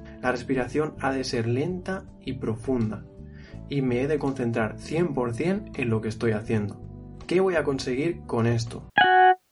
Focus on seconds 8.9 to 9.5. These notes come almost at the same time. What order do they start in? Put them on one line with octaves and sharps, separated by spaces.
G#5 F#5 F#4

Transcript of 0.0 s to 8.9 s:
La respiración ha de ser lenta y profunda y me he de concentrar 100% en lo que estoy haciendo. ¿Qué voy a conseguir con esto?